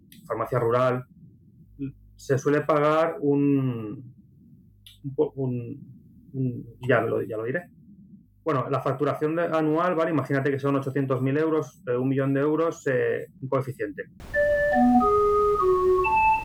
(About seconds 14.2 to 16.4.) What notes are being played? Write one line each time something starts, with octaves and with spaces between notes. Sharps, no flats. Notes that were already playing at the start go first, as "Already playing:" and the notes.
D5
B3
G#4
F#4
A5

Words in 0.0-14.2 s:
farmacia rural, se suele pagar un, ya, lo, ya lo diré. Bueno, la facturación anual, ¿vale? Imagínate que son 800.000 euros, eh, un millón de euros, eh, un coeficiente.